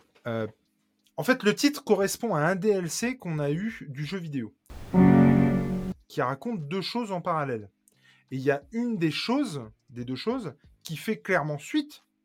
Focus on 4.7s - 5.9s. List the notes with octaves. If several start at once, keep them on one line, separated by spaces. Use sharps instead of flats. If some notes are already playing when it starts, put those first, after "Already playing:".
F#2 C#3 F#3 G3 A#3 D4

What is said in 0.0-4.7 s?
en fait, le titre correspond à un DLC qu'on a eu du jeu vidéo,